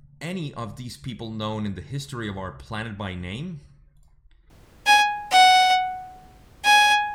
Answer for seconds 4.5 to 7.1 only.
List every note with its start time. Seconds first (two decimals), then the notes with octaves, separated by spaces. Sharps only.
4.86 G#5
5.31 F#5
6.64 G#5